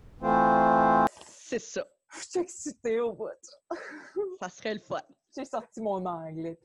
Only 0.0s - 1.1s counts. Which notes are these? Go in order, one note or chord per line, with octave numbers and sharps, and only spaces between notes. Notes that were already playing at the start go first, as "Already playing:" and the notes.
E3 A3 C4 F4 C5